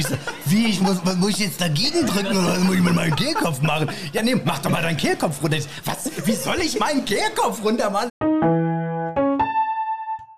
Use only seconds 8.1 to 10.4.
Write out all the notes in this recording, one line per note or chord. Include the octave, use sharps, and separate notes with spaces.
D#4
E3
C#4
A5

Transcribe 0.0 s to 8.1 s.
Ich so, wie, ich muss, muss ich jetzt dagegen drücken oder muss ich mit meinem Kehlkopf machen? Ja, nee, mach doch mal deinen Kehlkopf runter. Was, wie soll ich meinen Kehlkopf runter machen?